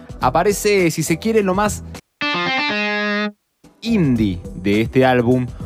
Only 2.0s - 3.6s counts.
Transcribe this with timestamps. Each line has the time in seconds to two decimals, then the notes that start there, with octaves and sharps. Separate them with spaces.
2.22 D4
2.34 F3
2.46 C4
2.58 D4
2.70 G#3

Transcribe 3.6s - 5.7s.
indie de este álbum,